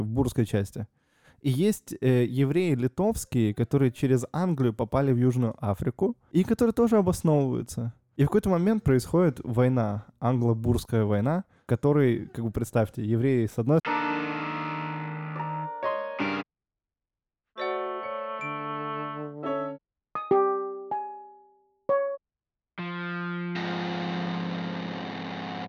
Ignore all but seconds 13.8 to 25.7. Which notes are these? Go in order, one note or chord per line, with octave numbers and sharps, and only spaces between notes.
D#3 A#3 D4 A4
D5 A#5
C#5 D#5 C6
G2 C#3 A#4
A3 F#4 C5 D5 F#5
C#5 C#7
D3 D7
C#4 A4 C#5 E5
D#6
G4
G#5
C#5
F3
F2 G#2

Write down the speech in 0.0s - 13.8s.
в бурской части. И есть э, евреи литовские, которые через Англию попали в Южную Африку, и которые тоже обосновываются. И в какой-то момент происходит война, англо-бурская война, которой, как бы представьте, евреи с одной